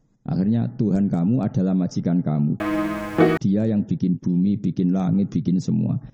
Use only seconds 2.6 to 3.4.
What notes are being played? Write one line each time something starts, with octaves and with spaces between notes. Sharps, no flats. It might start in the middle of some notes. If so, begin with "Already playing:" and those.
Already playing: G#2 E3 D#4
E3 A#3 D#4 F#4